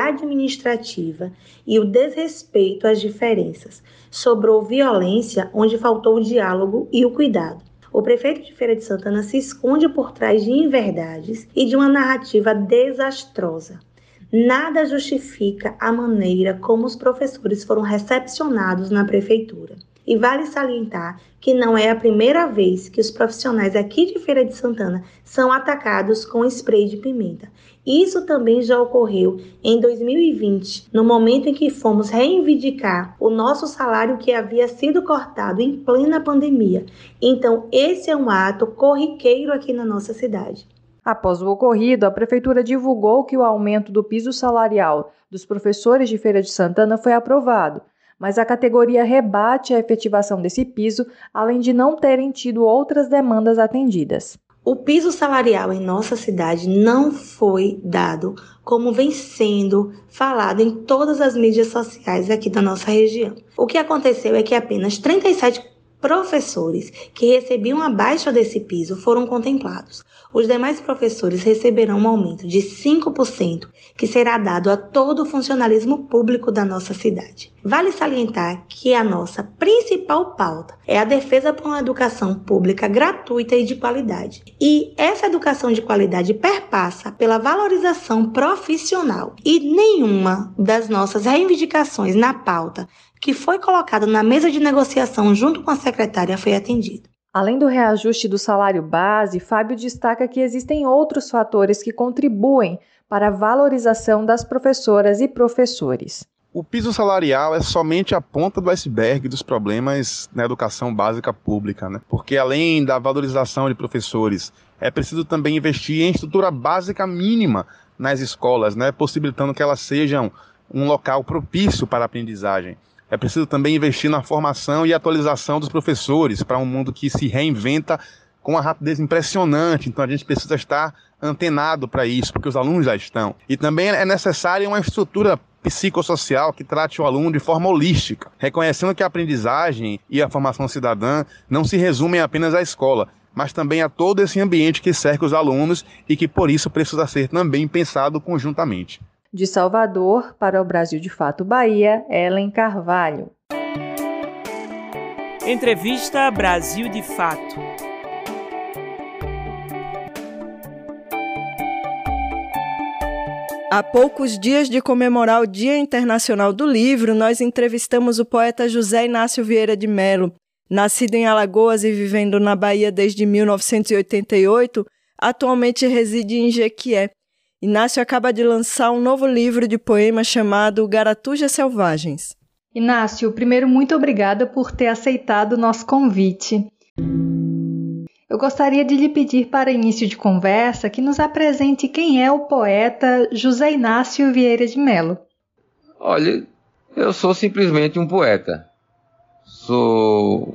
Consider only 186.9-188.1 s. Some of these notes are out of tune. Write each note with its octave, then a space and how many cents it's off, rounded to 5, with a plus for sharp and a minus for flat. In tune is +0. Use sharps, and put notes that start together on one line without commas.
E3 +0 C4 +45